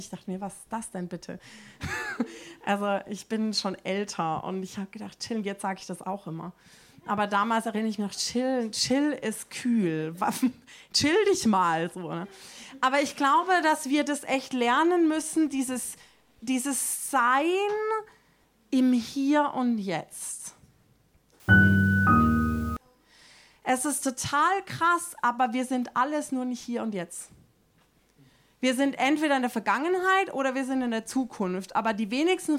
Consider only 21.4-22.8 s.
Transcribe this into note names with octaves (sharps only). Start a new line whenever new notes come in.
G2 D#3 F#6
D#2 D#3 D#6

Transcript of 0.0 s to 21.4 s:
Ich dachte, nee, was ist das denn bitte? also ich bin schon älter und ich habe gedacht, chillen, jetzt sage ich das auch immer. Aber damals erinnere ich mich noch, chill, chill ist kühl. chill dich mal. So, ne? Aber ich glaube, dass wir das echt lernen müssen, dieses dieses Sein im Hier und Jetzt.